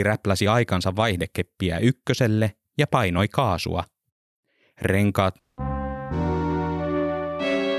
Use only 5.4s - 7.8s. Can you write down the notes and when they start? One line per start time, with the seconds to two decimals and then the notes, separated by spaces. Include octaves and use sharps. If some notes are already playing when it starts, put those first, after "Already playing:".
5.59 C#2 C4
6.11 E2 D4 F#4 A#4
6.80 D5
7.39 G3 C#4 G4 C#5 E5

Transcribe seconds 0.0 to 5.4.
räpläsi aikansa vaihdekeppiä ykköselle ja painoi kaasua. Renkaat